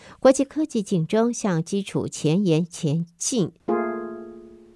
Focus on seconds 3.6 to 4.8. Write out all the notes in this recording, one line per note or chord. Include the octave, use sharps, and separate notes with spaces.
A3 A#3 F4 G#4